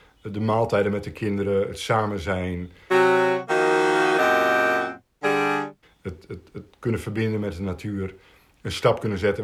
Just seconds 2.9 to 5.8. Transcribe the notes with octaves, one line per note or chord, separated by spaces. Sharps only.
C3 F#3 F#4
D#3 F3 A#3 D#4 F#4
F#2 A#2 C4 G4 D#5 F#5
D3 G3 G#4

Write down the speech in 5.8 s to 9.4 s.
het, het, het kunnen verbinden met de natuur. Een stap kunnen zetten.